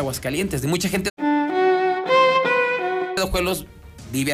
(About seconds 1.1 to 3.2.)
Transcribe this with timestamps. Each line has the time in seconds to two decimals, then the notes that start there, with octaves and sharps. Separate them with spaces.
1.20 D4
1.52 F#4
2.07 C5
2.47 B4
2.82 F#4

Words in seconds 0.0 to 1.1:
Aguascalientes. De mucha gente